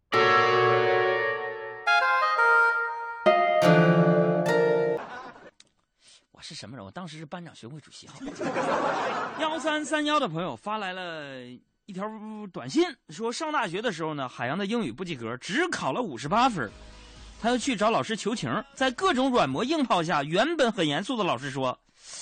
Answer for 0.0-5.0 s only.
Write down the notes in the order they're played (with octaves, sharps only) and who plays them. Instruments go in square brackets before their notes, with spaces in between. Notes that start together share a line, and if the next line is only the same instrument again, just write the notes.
[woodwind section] F#4 C#5 [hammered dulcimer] A4 [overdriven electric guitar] A#4 D5
[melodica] F5 G#5
C5
D#5
A#4
[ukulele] D#5 F5
[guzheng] D3 E3 F3
A#4 A5